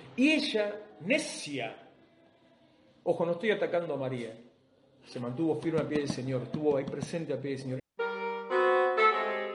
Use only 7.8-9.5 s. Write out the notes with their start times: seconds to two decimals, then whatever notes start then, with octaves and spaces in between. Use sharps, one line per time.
7.98 G3 A#4
8.50 B3 C4 F#4
8.97 A3 A4
9.12 G#3 C4 G4 G#4 C#5